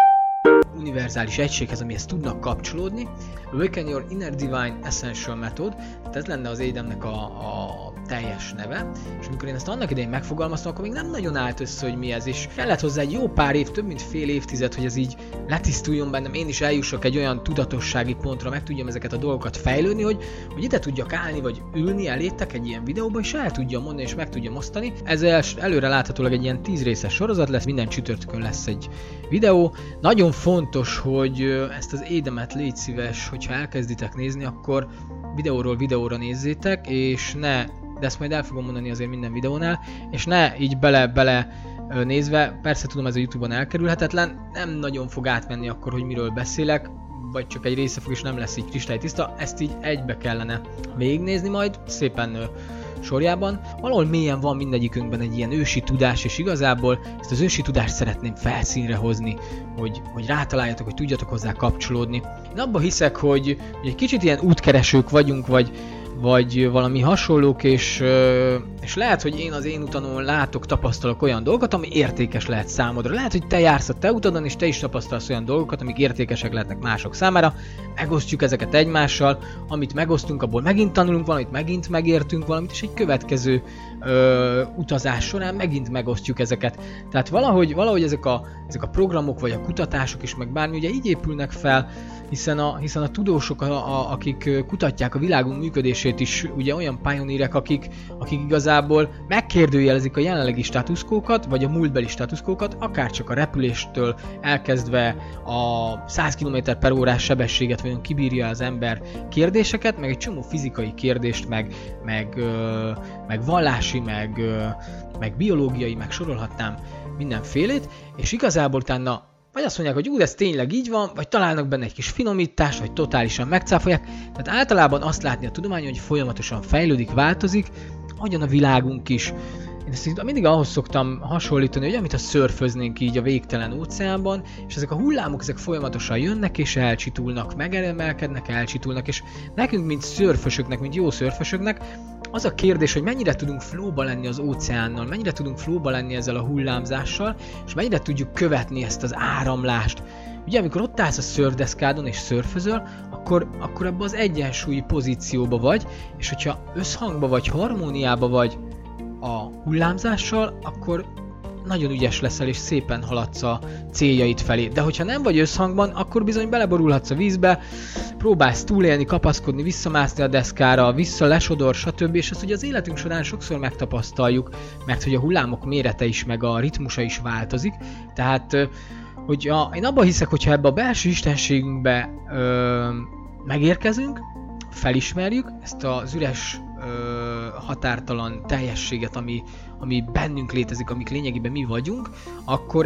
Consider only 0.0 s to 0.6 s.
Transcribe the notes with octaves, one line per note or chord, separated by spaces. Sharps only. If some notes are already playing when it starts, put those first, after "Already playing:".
Already playing: G5
D#4 G4 A#4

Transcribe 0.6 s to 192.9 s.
univerzális egységhez, amihez tudnak kapcsolódni. Awaken Your Inner Divine Essential Method, tehát ez lenne az édemnek a, a teljes neve, és amikor én ezt annak idején megfogalmaztam, akkor még nem nagyon állt össze, hogy mi ez, és kellett hozzá egy jó pár év, több mint fél évtized, hogy ez így letisztuljon bennem, én is eljussak egy olyan tudatossági pontra, meg tudjam ezeket a dolgokat fejlődni, hogy, hogy ide tudjak állni, vagy ülni elétek egy ilyen videóba, és el tudjam mondani, és meg tudjam osztani. Ez előre láthatólag egy ilyen 10 részes sorozat lesz, minden csütörtökön lesz egy videó. Nagyon fontos, hogy ezt az édemet légy szíves, hogyha elkezditek nézni, akkor videóról videóra nézzétek, és ne, de ezt majd el fogom mondani azért minden videónál, és ne így bele-bele nézve, persze tudom ez a Youtube-on elkerülhetetlen, nem nagyon fog átmenni akkor, hogy miről beszélek, vagy csak egy része fog, és nem lesz így kristálytiszta, ezt így egybe kellene végignézni majd, szépen sorjában. Valahol mélyen van mindegyikünkben egy ilyen ősi tudás, és igazából ezt az ősi tudást szeretném felszínre hozni, hogy, hogy rátaláljatok, hogy tudjatok hozzá kapcsolódni. Én abban hiszek, hogy, hogy egy kicsit ilyen útkeresők vagyunk, vagy vagy valami hasonlók, és, és lehet, hogy én az én utanon látok, tapasztalok olyan dolgokat, ami értékes lehet számodra. Lehet, hogy te jársz a te utadon, és te is tapasztalsz olyan dolgokat, amik értékesek lehetnek mások számára. Megosztjuk ezeket egymással, amit megosztunk, abból megint tanulunk valamit, megint megértünk valamit, és egy következő ö, utazás során megint megosztjuk ezeket. Tehát valahogy, valahogy ezek, a, ezek a programok, vagy a kutatások is, meg bármi, ugye így épülnek fel, hiszen a, hiszen a tudósok, a, a, akik kutatják a világunk működését is, ugye olyan pionírek, akik, akik igazából megkérdőjelezik a jelenlegi státuszkókat, vagy a múltbeli státuszkókat, akár csak a repüléstől elkezdve a 100 km per órás sebességet vajon kibírja az ember kérdéseket, meg egy csomó fizikai kérdést, meg, meg, meg vallási, meg, meg biológiai, meg sorolhatnám mindenfélét, és igazából utána vagy azt mondják, hogy ú, ez tényleg így van, vagy találnak benne egy kis finomítást, vagy totálisan megcáfolják. Tehát általában azt látni a tudomány, hogy folyamatosan fejlődik, változik, ahogyan a világunk is. Én ezt mindig ahhoz szoktam hasonlítani, hogy amit a szörföznénk így a végtelen óceánban, és ezek a hullámok ezek folyamatosan jönnek és elcsitulnak, megemelkednek, elcsitulnak, és nekünk, mint szörfösöknek, mint jó szörfösöknek, az a kérdés, hogy mennyire tudunk flóba lenni az óceánnal, mennyire tudunk flóba lenni ezzel a hullámzással, és mennyire tudjuk követni ezt az áramlást. Ugye, amikor ott állsz a szörfdeszkádon és szörfözöl, akkor, akkor abban az egyensúlyi pozícióba vagy, és hogyha összhangba vagy, harmóniába vagy a hullámzással, akkor nagyon ügyes leszel, és szépen haladsz a céljait felé. De hogyha nem vagy összhangban, akkor bizony beleborulhatsz a vízbe, próbálsz túlélni, kapaszkodni, visszamászni a deszkára, vissza lesodor, stb. És ezt ugye az életünk során sokszor megtapasztaljuk, mert hogy a hullámok mérete is, meg a ritmusa is változik. Tehát hogy a, én abban hiszek, hogyha ebbe a belső istenségünkbe ö, megérkezünk, felismerjük ezt az üres ö, határtalan teljességet, ami, ami bennünk létezik, amik lényegében mi vagyunk, akkor